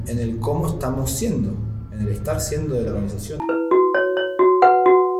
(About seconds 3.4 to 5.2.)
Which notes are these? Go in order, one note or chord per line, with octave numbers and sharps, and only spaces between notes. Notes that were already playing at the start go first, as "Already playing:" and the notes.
Already playing: E4 A5
B4
F#4
C#5
C#5
F#4
B4 F#5
F#4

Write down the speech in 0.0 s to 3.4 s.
en el cómo estamos siendo, en el estar siendo de la organización,